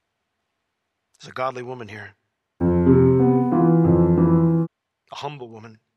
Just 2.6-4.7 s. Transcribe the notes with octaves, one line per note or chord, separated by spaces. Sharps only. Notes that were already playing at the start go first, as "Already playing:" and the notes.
Already playing: F2
C3
B3
E3 F4
F2
E3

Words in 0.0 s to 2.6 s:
There's a godly woman here,